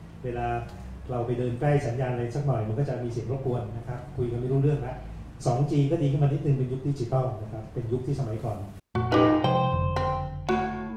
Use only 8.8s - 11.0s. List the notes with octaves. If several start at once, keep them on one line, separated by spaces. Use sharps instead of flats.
F1 A#2 A3 F#4
F3 D#4 G4 B4
C3 F3 G#3 C5 G5
F#1 F2 D3
C4
A2 F#4